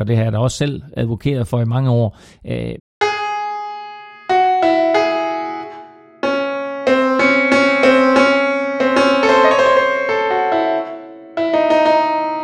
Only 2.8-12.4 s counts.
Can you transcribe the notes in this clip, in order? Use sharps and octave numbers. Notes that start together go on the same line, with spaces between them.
G#4
F#4
E4
G#4
C#4
C4
C#4
C#4
C4
C#4
C4
C#4
A4
C5
D#5
C#5
C5
C#5
C5
A4
F#4
E4
E4
D#4
D#4
D#4